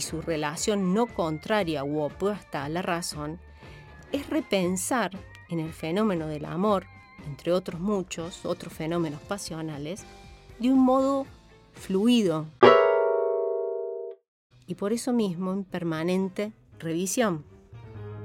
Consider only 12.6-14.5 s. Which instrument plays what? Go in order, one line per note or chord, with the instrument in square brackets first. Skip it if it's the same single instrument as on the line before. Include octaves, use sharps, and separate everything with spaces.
[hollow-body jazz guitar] G4 G#4 A#4 B4 C#5 E5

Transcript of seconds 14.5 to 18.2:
y por eso mismo en permanente revisión.